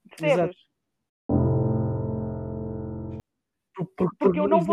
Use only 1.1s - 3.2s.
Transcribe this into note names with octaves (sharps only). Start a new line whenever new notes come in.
F1 A2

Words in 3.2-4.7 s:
Por, por, Porque eu não exato.